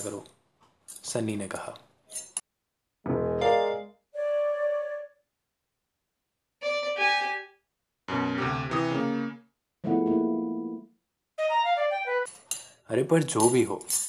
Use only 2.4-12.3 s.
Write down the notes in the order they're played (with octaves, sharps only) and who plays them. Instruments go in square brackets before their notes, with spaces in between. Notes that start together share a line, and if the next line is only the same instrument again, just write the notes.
[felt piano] E1 [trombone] G#3
[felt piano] A#4 D5 [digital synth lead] F5
[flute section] C#5 D5
[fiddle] D5
G4 G#5
[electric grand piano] F#2 B2
D2 C3 G4
C3 E3 D#6
C#3 A#3
[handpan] F3 G#3 A3 B3 E4 F#5
A#3 E4
[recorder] D#5
A#5
F5
D5
G5
B4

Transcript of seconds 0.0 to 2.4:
करो, सनी ने कहा।